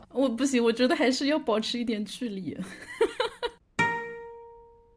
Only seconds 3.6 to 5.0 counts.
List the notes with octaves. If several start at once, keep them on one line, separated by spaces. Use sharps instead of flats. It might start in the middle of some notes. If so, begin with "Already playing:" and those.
A#4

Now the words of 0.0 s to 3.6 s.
我不行，我觉得还是要保持一点距离。